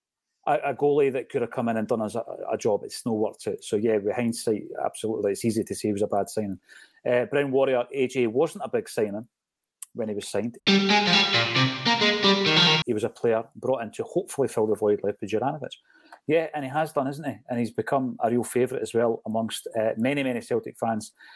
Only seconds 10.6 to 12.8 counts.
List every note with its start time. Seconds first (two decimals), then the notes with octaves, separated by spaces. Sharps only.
10.68 G3
10.90 G#3
11.07 F3
11.13 G3
11.34 A#2
11.57 C3
11.87 A#3
12.02 G#3
12.24 G3
12.46 D#3
12.56 F3
12.67 D#3